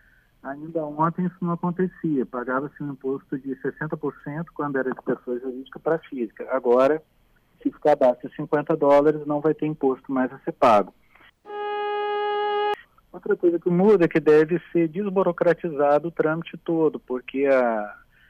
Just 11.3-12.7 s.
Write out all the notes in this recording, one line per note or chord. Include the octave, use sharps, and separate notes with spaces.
G#4